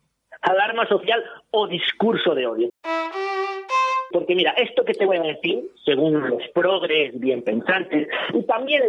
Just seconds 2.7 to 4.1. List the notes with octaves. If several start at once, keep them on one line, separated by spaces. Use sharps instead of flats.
E4
G4
C5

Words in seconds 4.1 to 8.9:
Porque mira, esto que te voy a decir, según los progres bien pensantes, y también